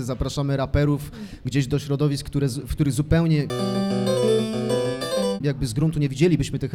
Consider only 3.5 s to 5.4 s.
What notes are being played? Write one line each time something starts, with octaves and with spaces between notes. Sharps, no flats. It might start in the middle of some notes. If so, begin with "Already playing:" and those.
Already playing: B2 D5
G3
G3
B2
B2 C5
B4
A3
A4
A3
B2
C3 B4
C3
E3 D5
C5
G3
B4